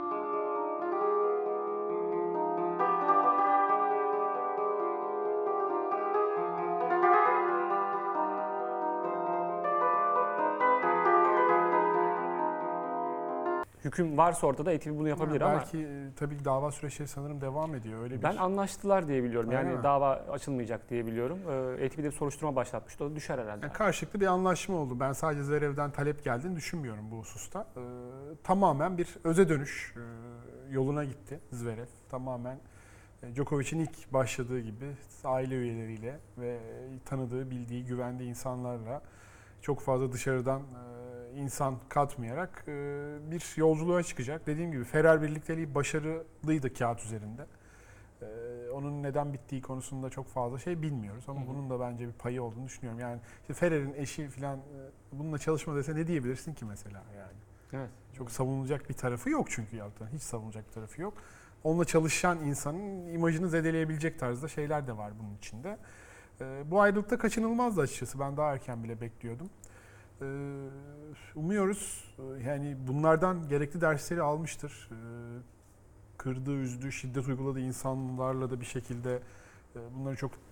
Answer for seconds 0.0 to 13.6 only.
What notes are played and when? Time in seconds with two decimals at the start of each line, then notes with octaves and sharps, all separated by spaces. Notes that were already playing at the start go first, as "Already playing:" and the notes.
Already playing: D4 F4
0.11 G#3
0.33 G#3
0.55 D#4
0.79 G#3 F4
0.92 G4
1.01 G#3 G#4
1.23 B3
1.46 G#3
1.67 G#3
1.89 F3
2.12 F3
2.34 D#4
2.57 F3
2.79 B3 G4
3.01 D4
3.08 G4
3.23 B3
3.38 G4
3.47 D4
3.69 G#3
3.91 G#3
4.13 G#3
4.35 B3
4.57 G#3
4.80 F4
5.02 G#3
5.25 G#3
5.46 B3 G4
5.60 G4
5.69 D#4 F4
5.91 G#3 G4
6.14 G#3 G#4
6.36 F3
6.58 F3
6.80 B3
6.90 F4
7.02 F4 G4
7.13 G#4
7.25 G3 B4
7.48 G3
7.70 G3
7.93 G3
8.14 D#4
8.38 D#4
8.59 B3
8.82 D#4
9.03 F3 C5
9.26 F3
9.33 C5
9.49 G#3
9.64 D5
9.71 F3
9.81 B4
9.93 G#3 C5
10.15 G#3 B4
10.38 D#4 C5
10.60 C4 B4
10.82 F3 G#4
11.05 F3 G4
11.25 G#3 C5
11.37 B4
11.49 F3 G#4
11.72 D#4 B4
11.94 F3
12.17 C4
12.39 D#4
12.60 F3
12.83 C4
13.06 F3
13.28 C4
13.46 F4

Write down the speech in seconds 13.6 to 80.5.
hüküm varsa ortada ATP bunu yapabilir Yani ama belki e, tabii dava süreçleri sanırım devam ediyor. Öyle bir ben anlaştılar diye biliyorum. Öyle Yani dava açılmayacak diye biliyorum. Ee, ATP de bir soruşturma başlatmıştı. O düşer herhalde. Yani karşılıklı bir anlaşma oldu. Ben sadece Zverev'den talep geldiğini düşünmüyorum bu hususta. Ee, tamamen bir öze dönüş e, yoluna gitti Zverev. Tamamen e, Djokovic'in ilk başladığı gibi aile üyeleriyle ve tanıdığı, bildiği, güvendiği insanlarla çok fazla dışarıdan e, insan katmayarak e, bir yolculuğa çıkacak. Dediğim gibi Ferrer birlikteliği başarılıydı kağıt üzerinde. Ee, onun neden bittiği konusunda çok fazla şey bilmiyoruz ama Hı hı. bunun da bence bir payı olduğunu düşünüyorum. Yani işte Ferrer'in eşi falan e, bununla çalışma dese ne diyebilirsin ki mesela yani? Evet. Çok savunulacak bir tarafı yok çünkü yaptığın. Hiç savunulacak bir tarafı yok. Onunla çalışan insanın imajını zedeleyebilecek tarzda şeyler de var bunun içinde. Bu ayrılıkta kaçınılmazdı açıkçası. Ben daha erken bile bekliyordum. Ee, umuyoruz e, yani bunlardan gerekli dersleri almıştır. Ee, kırdığı, üzdüğü, şiddet uyguladığı insanlarla da bir şekilde e, bunların çok